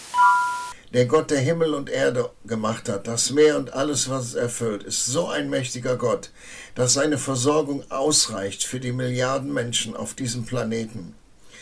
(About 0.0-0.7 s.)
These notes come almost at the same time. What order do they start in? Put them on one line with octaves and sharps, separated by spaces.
B5 F6 D6